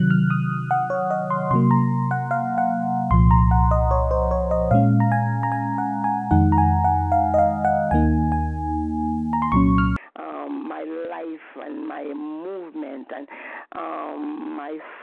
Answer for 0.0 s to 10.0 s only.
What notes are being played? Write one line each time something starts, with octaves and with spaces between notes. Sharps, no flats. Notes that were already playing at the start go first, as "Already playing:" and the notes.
Already playing: C3 D#3 F#3 F#6
F6
D#6
F#5
C#5
D#5
C6
C3 F#3 A#3 C6
A#5
F#5
F5
F#5
C2 A#2 F3 C6
A#5
F#5
D#5
C#5
C5
C#5
D#5
A#2 G#3 C#4 F5
A#5
G#5
A#5
G#5
F#5
G#5
F2 D#3 G#3 D#4 F#5
A#5
G#5
F#5
F5
D#5
F5
F#5
D#2 D#3 A#3 D#4 G#5
G#5
A#5
C6
C2 A#2 F#3 C#4 C#6
F6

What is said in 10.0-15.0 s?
Um, my life and my movement and um, my